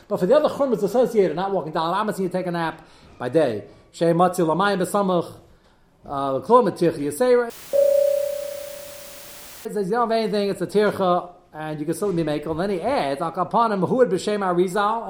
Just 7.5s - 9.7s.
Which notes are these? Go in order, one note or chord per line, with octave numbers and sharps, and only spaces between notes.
C#5 D5